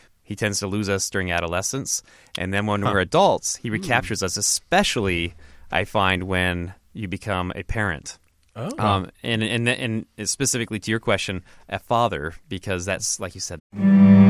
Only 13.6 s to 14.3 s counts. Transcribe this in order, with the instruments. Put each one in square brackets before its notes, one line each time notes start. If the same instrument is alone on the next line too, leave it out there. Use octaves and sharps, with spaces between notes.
[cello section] G#2 E3 G3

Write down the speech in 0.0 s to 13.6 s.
he tends to lose us during adolescence. And then when we're adults, he recaptures us, especially, I find, when you become a parent. Oh. Um, and, and and specifically to your question, a father, because that's like you said,